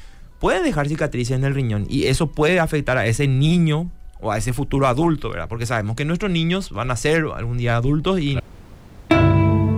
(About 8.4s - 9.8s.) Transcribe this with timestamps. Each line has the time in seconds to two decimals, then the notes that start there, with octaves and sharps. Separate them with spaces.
9.11 C#2 G2 A#2 D3 E4
9.45 A3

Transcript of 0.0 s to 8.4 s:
pueden dejar cicatrices en el riñón y eso puede afectar a ese niño o a ese futuro adulto, ¿verdad? Porque sabemos que nuestros niños van a ser algún día adultos y claro.